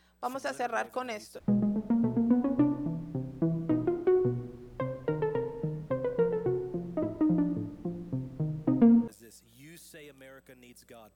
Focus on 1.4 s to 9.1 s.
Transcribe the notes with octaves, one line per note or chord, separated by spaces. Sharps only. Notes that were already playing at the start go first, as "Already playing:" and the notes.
B2 G#3
G#3
A3
A#3
B2 A3
A#3
B3
C#4
C3 D4
E3
C3
E3
B2 D#4
F4
F#4
B2
C3 C5
D#3 A#4
A4
C3 A#4
D#3
C3 C5
B4
F3 A#4
A4
C3 F#4
F3
D#4
A2 E4
D#4
F3
D4
A2
F3
C3
D#3
C3 D#4
A#3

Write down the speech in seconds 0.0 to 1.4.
Vamos a cerrar con esto.